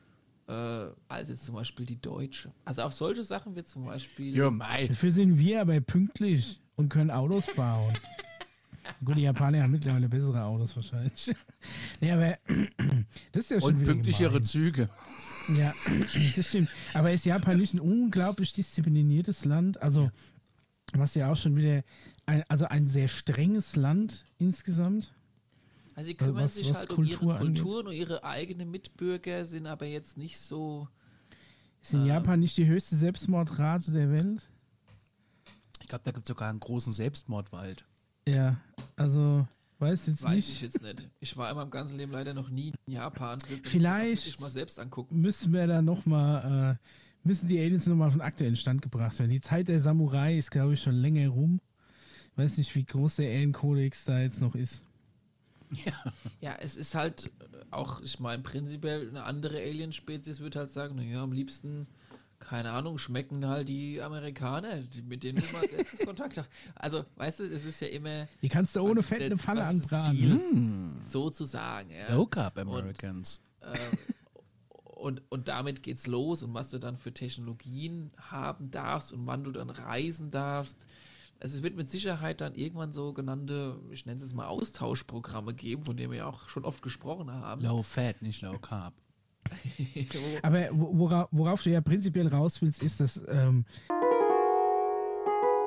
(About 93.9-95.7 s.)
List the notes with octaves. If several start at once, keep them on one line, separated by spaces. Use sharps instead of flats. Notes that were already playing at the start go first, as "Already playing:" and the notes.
Already playing: D#4 F4
B4
A#4
G#4
F#4
G#4
B4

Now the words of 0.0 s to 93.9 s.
äh, als jetzt zum Beispiel die deutsche. Also auf solche Sachen wird zum Beispiel. Ja, mei. Dafür sind wir aber pünktlich und können Autos bauen. Gut, die Japaner haben mittlerweile bessere Autos wahrscheinlich. nee, aber das ist ja schon Und wieder pünktlichere gemein. Züge. Ja, das stimmt. Aber ist Japan nicht ein unglaublich diszipliniertes Land? Also, was ja auch schon wieder, ein, also ein sehr strenges Land insgesamt. Also sie kümmern was- sich was halt um Kultur ihre angeht. Kulturen und ihre eigenen Mitbürger, sind aber jetzt nicht so. Ist in Japan nicht die höchste Selbstmordrate der Welt? Ich glaube, da gibt es sogar einen großen Selbstmordwald. Ja, also, weiß jetzt Weiß nicht. ich jetzt nicht. Ich war in meinem ganzen Leben leider noch nie in Japan. Vielleicht- mal selbst angucken. müssen wir da nochmal, äh, müssen die Aliens nochmal den aktuellen Stand gebracht werden. Die Zeit der Samurai ist, glaube ich, schon länger rum. Weiß nicht, wie groß der Ehrenkodex da jetzt noch ist. Ja, es ist halt auch, ich meine, prinzipiell eine andere Alien-Spezies würde halt sagen, naja, am liebsten, keine Ahnung, schmecken halt die Amerikaner, die, mit denen du mal selbst Kontakt hast. Also, weißt du, es ist ja immer Die kannst du ohne Fett eine das anbraten. Ne? sozusagen. Ja. Low Carb Americans. Und, und damit geht's los und was du dann für Technologien haben darfst und wann du dann reisen darfst. Also es wird mit Sicherheit dann irgendwann sogenannte, ich nenne es jetzt mal Austauschprogramme geben, von denen wir ja auch schon oft gesprochen haben. Low Fat, nicht Low Carb. Aber wo- worauf, worauf du ja prinzipiell raus willst, ist, dass ähm,